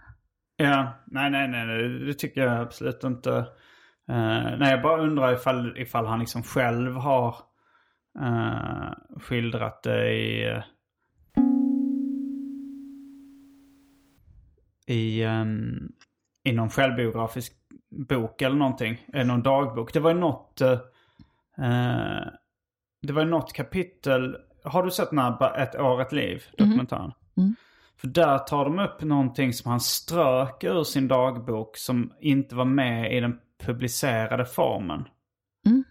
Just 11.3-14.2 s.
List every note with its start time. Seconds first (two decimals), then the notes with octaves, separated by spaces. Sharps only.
11.37 B3 C#4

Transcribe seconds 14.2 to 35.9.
i, um, i någon självbiografisk bok eller någonting. Eller någon dagbok. Det var ju något... eh, eh, det var ju något kapitel. Har du sett den här Ett år, ett liv? Dokumentären. Mm. För där tar de upp någonting som han strök ur sin dagbok som inte var med i den publicerade formen. Mhm.